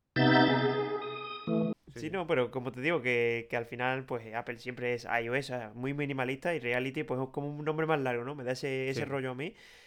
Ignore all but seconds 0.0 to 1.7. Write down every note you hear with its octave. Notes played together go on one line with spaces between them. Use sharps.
C3 B3 D#4 E5 G6 A6
G#4
D#6
E3 A3